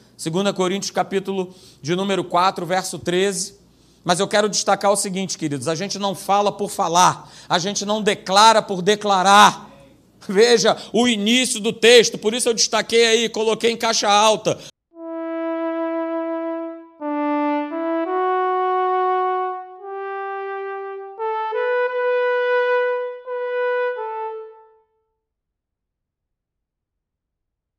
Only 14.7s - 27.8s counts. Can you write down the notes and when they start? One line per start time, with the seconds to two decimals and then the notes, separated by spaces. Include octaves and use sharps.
14.94 E4
17.02 D4
17.72 E4
18.06 F#4
19.80 G4
21.19 A4
21.54 B4
21.89 B4
23.28 B4
23.97 A4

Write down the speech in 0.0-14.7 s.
2 Coríntios capítulo de número 4, verso 13. Mas eu quero destacar o seguinte, queridos: a gente não fala por falar, a gente não declara por declarar. Veja o início do texto, por isso eu destaquei aí, coloquei em caixa alta.